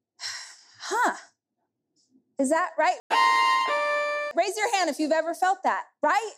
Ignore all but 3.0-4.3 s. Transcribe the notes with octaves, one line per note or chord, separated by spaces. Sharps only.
A#5 C6
D5